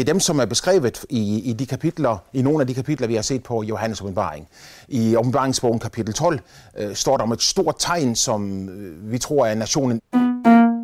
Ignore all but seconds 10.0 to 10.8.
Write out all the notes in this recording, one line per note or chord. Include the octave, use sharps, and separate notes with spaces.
B3
A#3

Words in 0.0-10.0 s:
dem, som er beskrevet i, i de kapitler, i nogle af de kapitler, vi har set på Johannes åbenbaring. I åbenbaringsbogen kapitel 12 øh, står der om et stort tegn, som øh, vi tror er nationen